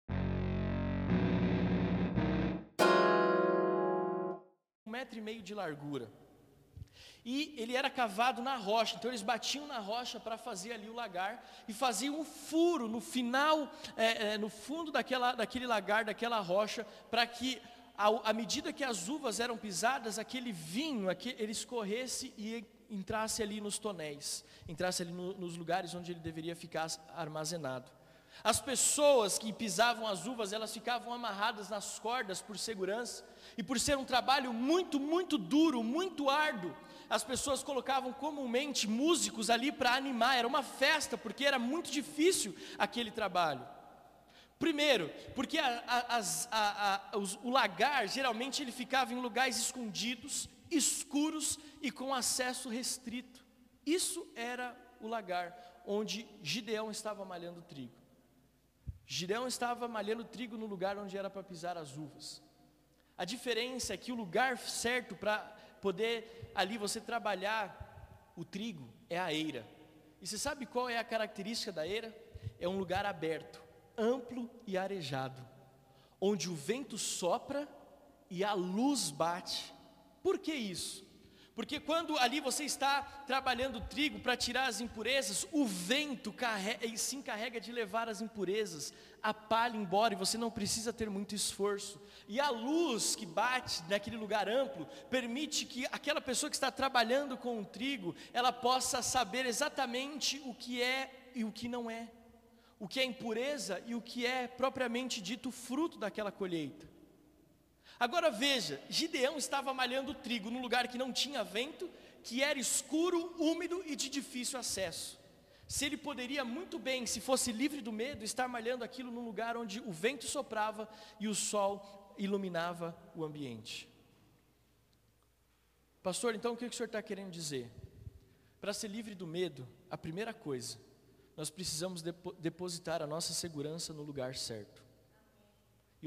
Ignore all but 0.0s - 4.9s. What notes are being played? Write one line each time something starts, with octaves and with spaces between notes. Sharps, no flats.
F#1
A#1 F#2 B2
B1 A2 D#3
E3 F#3 G#3 C#4 F4 G#4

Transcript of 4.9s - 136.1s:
metro e meio de largura. E ele era cavado na rocha, então eles batiam na rocha para fazer ali o lagar e faziam um furo no final, é, é, no fundo daquela, daquele lagar, daquela rocha, para que à medida que as uvas eram pisadas, aquele vinho, aquele, ele escorresse e entrasse ali nos tonéis, entrasse ali no, nos lugares onde ele deveria ficar armazenado. As pessoas que pisavam as uvas, elas ficavam amarradas nas cordas por segurança, e por ser um trabalho muito, muito duro, muito árduo, as pessoas colocavam comumente músicos ali para animar, era uma festa, porque era muito difícil aquele trabalho. Primeiro, porque a, a, a, os, o lagar, geralmente ele ficava em lugares escondidos, escuros e com acesso restrito. Isso era o lagar. onde Gideão estava malhando trigo. Gideão estava malhando trigo no lugar onde era para pisar as uvas. A diferença é que o lugar certo para poder ali você trabalhar o trigo é a eira. E você sabe qual é a característica da eira? É um lugar aberto, amplo e arejado, onde o vento sopra e a luz bate. Por que isso? Porque quando ali você está trabalhando trigo para tirar as impurezas, o vento carrega, se encarrega de levar as impurezas, a palha embora, e você não precisa ter muito esforço. E a luz que bate naquele lugar amplo permite que aquela pessoa que está trabalhando com o trigo, ela possa saber exatamente o que é e o que não é, o que é impureza e o que é propriamente dito fruto daquela colheita. Agora veja, Gideão estava malhando trigo num lugar que não tinha vento, que era escuro, úmido e de difícil acesso. Se ele poderia muito bem, se fosse livre do medo, estar malhando aquilo num lugar onde o vento soprava e o sol iluminava o ambiente. Pastor, então o que o senhor está querendo dizer? Para ser livre do medo, a primeira coisa, nós precisamos depositar a nossa segurança no lugar certo. E